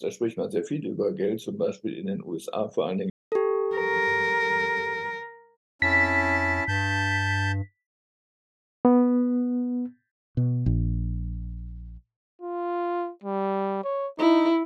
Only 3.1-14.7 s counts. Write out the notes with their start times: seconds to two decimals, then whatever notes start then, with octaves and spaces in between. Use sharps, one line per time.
3.32 G4 A4
3.76 A#4
5.82 F2 C#4 E4 A5 B6
6.68 G2 A5 G6
8.85 B3
10.37 B2
10.66 A#1
12.41 F4
13.24 G3
13.84 C#5
14.19 D#4 E4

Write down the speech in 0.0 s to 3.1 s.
Da spricht man sehr viel über Geld, zum Beispiel in den USA, vor allen Dingen